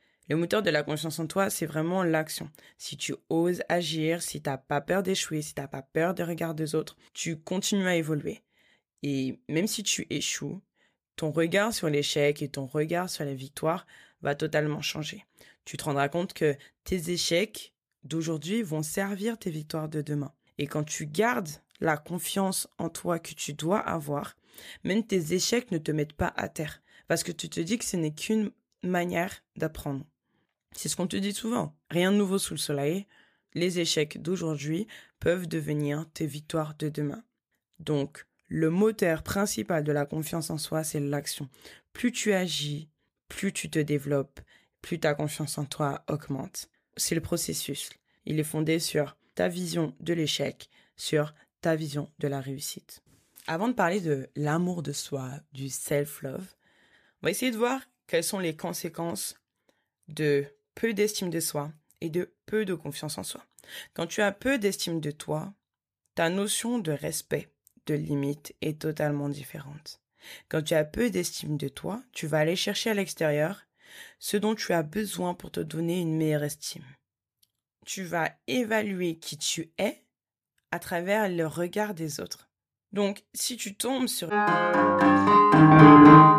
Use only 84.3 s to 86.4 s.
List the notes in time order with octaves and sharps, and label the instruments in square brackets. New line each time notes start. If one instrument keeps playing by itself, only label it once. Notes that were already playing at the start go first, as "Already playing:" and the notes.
Already playing: [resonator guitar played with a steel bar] G#3
F3
G2
G2
G#3
[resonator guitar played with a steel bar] G2 [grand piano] D#3
[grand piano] D#3
[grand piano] D3 [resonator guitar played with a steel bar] G#3
[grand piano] D3
[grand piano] D#3 [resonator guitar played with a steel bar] G#3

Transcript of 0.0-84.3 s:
Le moteur de la confiance en toi, c'est vraiment l'action. Si tu oses agir, si t'as pas peur d'échouer, si t'as pas peur des regards des autres, tu continues à évoluer. Et même si tu échoues, ton regard sur l'échec et ton regard sur la victoire va totalement changer. Tu te rendras compte que tes échecs d'aujourd'hui vont servir tes victoires de demain. Et quand tu gardes la confiance en toi que tu dois avoir, même tes échecs ne te mettent pas à terre. Parce que tu te dis que ce n'est qu'une manière d'apprendre. C'est ce qu'on te dit souvent. Rien de nouveau sous le soleil. Les échecs d'aujourd'hui peuvent devenir tes victoires de demain. Donc, le moteur principal de la confiance en soi, c'est l'action. Plus tu agis, plus tu te développes, plus ta confiance en toi augmente. C'est le processus. Il est fondé sur ta vision de l'échec, sur ta vision de la réussite. Avant de parler de l'amour de soi, du self-love, on va essayer de voir quelles sont les conséquences de peu d'estime de soi et de peu de confiance en soi. Quand tu as peu d'estime de toi, ta notion de respect, de limite est totalement différente. Quand tu as peu d'estime de toi, tu vas aller chercher à l'extérieur ce dont tu as besoin pour te donner une meilleure estime. Tu vas évaluer qui tu es à travers le regard des autres. Donc, si tu tombes sur